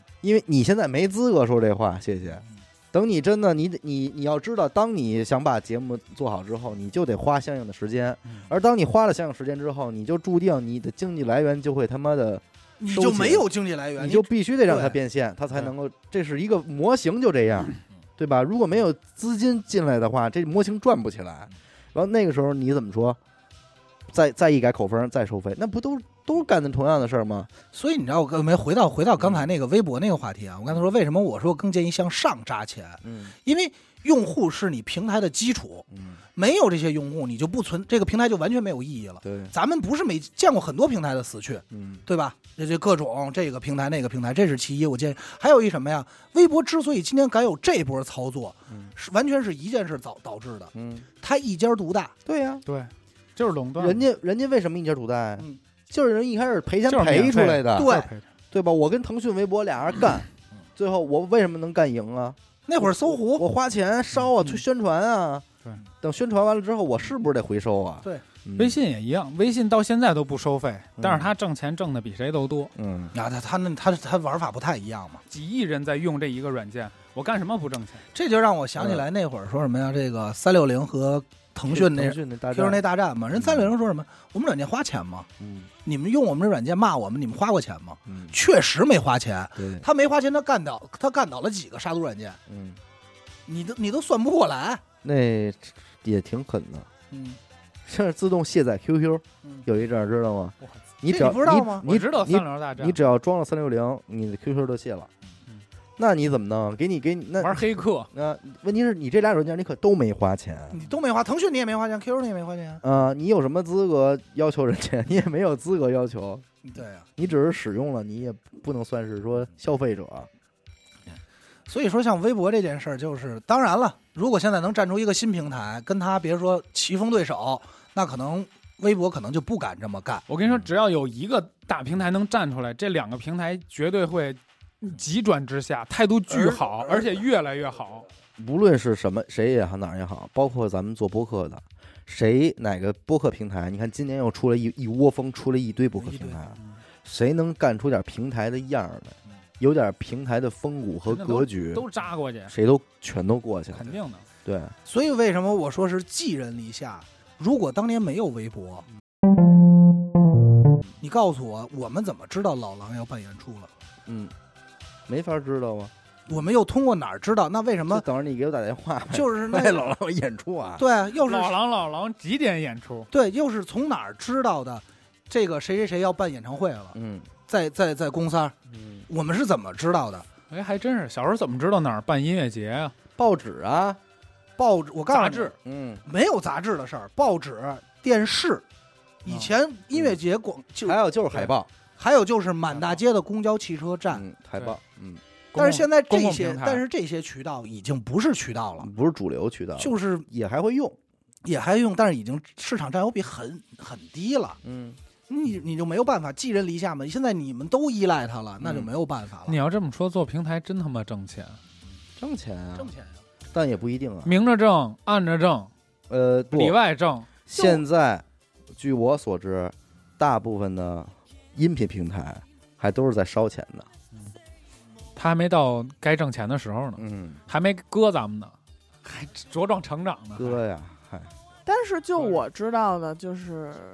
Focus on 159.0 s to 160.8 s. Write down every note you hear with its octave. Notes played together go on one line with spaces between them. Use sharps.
G3
F3
F3
E3
A#2
D3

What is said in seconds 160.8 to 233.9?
你告诉我，我们怎么知道老狼要办演出了？嗯，没法知道啊。我们又通过哪儿知道？那为什么等着你给我打电话，就是那老狼演出啊？对，又是老狼老狼几点演出？对，又是从哪儿知道的？这个谁谁谁要办演唱会了，嗯在在在公三儿，嗯，我们是怎么知道的？哎，还真是，小时候怎么知道哪儿办音乐节啊？报纸啊，报纸，我告诉你杂志，嗯，没有杂志的事儿，报纸、电视。以前音乐节广就还有就是海报，还有就是满大街的公交汽车站，嗯，海报，嗯，但是现在这些但是这些渠道已经不是渠道了，不是主流渠道，就是也还会用，也还用，但是已经市场占有比很很低了。嗯，你你就没有办法寄人篱下嘛？现在你们都依赖它了，那就没有办法了。你要这么说，做平台真他妈挣钱，挣钱啊挣，钱呀、但也不一定啊。明着挣，暗着挣，呃，里外挣。现在据我所知，大部分的音频平台还都是在烧钱的，他还没到该挣钱的时候呢，嗯，还没割咱们呢，还茁壮成长呢。割呀，嗨，但是就我知道的，就是